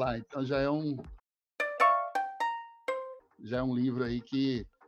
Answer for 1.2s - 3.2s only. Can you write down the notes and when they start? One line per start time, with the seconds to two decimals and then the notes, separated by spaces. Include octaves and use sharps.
1.60 D5
1.80 D5 E5 F5 C#6
2.15 G5
2.40 A#5
2.88 C5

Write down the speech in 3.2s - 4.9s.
já é um livro aí que